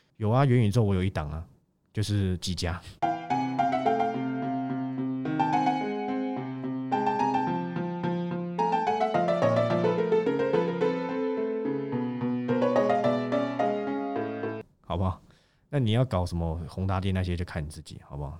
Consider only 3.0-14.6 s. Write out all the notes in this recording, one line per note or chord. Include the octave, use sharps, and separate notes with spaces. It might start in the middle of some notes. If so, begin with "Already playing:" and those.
E3 F5 G5
C3 F#5 G#5
C3 F5 G5
E5 F#5
A3 F5 G5
F5 G5
C3
C3
C3
C3
D#3
G5 A5
C4 F#5 G#5
F#5 G#5
G#3
C4
C3
C3
G#3 G5 A5
G5 A5
C3 G#5 A#5
G5 A5
F3
F3
F3
F3
A3 G#5 A#5
G5 A5
A3 F#5 G#5
E5 F#5
F3 D#5 F5
D5 E5
A#2 C#5 D#5
D5 E5
F3 D5 E5
A4 B4
A3 A#4
A4
C#3 A#4
A#4 C5
F3 A4 B4
A#4
C4 A4 B4
C4
A3
C#3
B2
B2
B2 A#4 C5
B4 C#5
G#3 C#5 D#5
D#5 F5
B2 D5 E5
C#4 D5 E5
G#3 D#5 F5
C#4
A2
A2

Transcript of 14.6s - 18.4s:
好不好？那你要搞什么宏达电那些就看你自己，好不好？